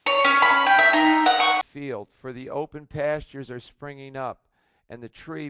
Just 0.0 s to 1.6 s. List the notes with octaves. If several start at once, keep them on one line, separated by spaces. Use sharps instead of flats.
C#5
C#4
B5
G5
E5
D#4
F#5
C#6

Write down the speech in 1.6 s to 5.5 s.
field, for the open pastures are springing up, and the tree